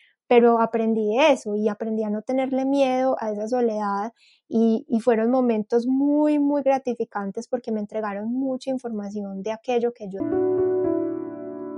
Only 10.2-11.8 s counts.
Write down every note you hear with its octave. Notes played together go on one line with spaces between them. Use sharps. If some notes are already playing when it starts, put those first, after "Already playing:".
Already playing: A#2 D4 E4
F#4
F#4
E4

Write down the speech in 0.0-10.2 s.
pero aprendí eso y aprendí a no tenerle miedo a esa soledad y, fueron momentos muy, muy gratificantes porque me entregaron mucha información de aquello que yo